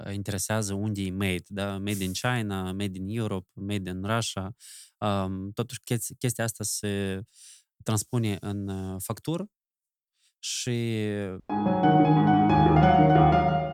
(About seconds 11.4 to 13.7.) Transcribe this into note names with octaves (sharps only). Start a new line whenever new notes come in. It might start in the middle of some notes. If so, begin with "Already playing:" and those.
G#2 G#5
F#3 G#5
D#3 F#5
D#3
G#5
G#2
F#5
G#2
D#2 G#5
D#2
F5
F#3 F#5
D#3
F#5
D#2 F5
F#3 F5
F5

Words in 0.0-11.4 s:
interesează unde e made, da? Made in China, made in Europe, made in Russia. Um, totuși, chesti- chestia asta se transpune în uh, factură și